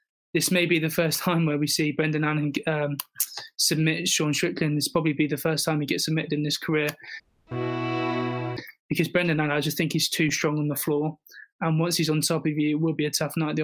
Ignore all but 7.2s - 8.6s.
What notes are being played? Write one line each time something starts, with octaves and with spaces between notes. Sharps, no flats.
B2 E4 F#4